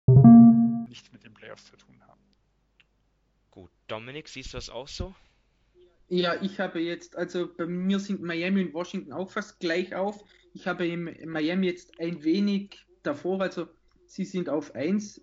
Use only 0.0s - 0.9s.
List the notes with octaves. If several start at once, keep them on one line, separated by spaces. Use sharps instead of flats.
C3
C#3
A#3